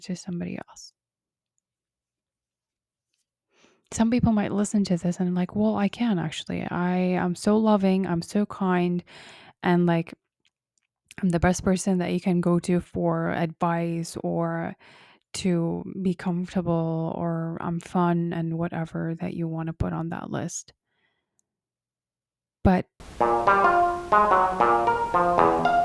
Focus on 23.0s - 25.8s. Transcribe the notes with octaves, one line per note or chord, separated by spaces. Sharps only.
A#2
G3
F4
G#3
F#3
A#2
A#4
F3
E2
F5